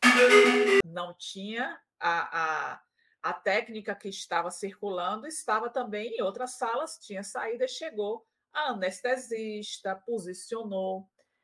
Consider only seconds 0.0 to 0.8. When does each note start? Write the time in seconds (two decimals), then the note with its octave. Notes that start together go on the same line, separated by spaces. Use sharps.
0.03 B3
0.16 B4
0.30 G#4
0.45 B3
0.66 G4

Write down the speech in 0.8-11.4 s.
Não tinha a, a, a técnica que estava circulando, estava também em outras salas, tinha saída, chegou a anestesista, posicionou.